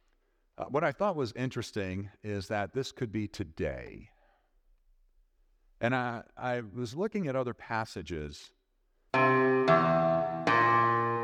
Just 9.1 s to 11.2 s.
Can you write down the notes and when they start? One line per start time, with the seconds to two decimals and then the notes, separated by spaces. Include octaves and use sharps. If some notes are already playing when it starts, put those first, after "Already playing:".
9.14 C3
9.68 E2
10.47 A#2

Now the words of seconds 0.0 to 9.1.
Uh, what I thought was interesting is that this could be today. And I, I was looking at other passages